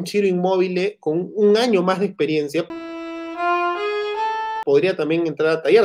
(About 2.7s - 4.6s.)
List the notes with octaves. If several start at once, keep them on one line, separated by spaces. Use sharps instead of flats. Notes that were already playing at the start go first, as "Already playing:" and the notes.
Already playing: E4
F4
G#4
A4